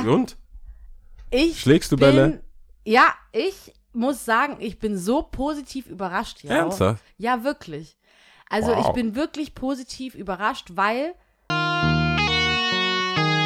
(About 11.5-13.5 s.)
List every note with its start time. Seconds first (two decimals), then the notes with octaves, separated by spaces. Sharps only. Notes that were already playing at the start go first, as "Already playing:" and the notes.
Already playing: D#3 F4
11.83 D#2
12.18 G#4
12.27 A#3 F#4
12.72 F#3
13.16 D#3 G#4